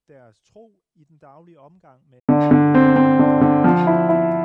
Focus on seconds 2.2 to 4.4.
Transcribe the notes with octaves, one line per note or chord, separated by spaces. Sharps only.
D3
D3
C4
C4
D3
D3
F3
E4
E4